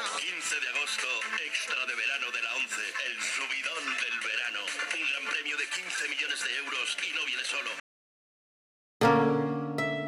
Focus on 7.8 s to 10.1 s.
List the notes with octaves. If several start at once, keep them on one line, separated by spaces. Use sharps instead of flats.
D3 A#3 C#4
E5